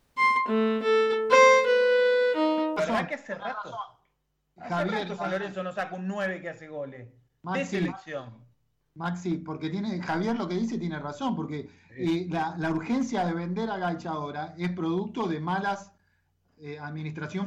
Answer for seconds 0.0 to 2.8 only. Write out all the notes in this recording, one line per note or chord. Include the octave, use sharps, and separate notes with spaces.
C6
A3
A4
C5
B4
D#4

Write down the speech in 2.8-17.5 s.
verdad que hace rato, hace rato San Lorenzo no saca un 9 que hace goles de selección. Maxi, porque tiene Javier lo que dice tiene razón, porque eh, la, urgencia de vender a Gaich ahora es producto de malas eh, administración